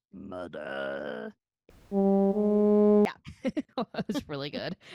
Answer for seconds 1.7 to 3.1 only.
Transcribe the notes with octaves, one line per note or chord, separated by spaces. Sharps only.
G3
G#3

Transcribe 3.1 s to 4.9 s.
that was really good.